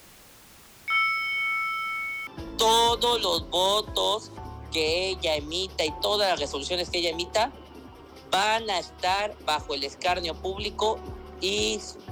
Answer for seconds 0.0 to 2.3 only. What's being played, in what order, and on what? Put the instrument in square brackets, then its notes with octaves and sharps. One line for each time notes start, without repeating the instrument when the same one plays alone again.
[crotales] E6 C#7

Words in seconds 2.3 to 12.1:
todos los votos que ella emita y todas las resoluciones que ella emita van a estar bajo el escarnio público y